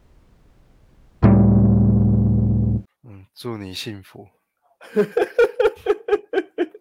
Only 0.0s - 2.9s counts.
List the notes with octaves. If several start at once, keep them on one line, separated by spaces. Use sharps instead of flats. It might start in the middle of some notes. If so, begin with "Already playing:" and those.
C#2 A2 G3